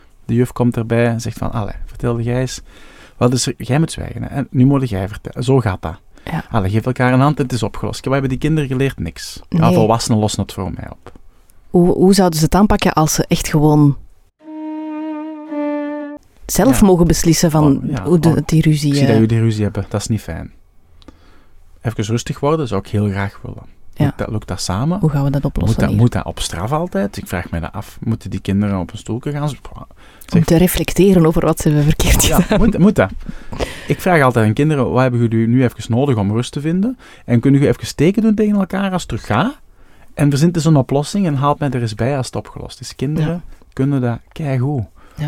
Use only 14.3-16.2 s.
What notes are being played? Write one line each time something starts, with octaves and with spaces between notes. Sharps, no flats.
D#4
D4